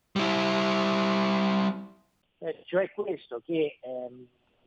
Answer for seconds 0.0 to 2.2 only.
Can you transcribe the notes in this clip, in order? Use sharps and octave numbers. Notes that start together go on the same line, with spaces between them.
G3 E4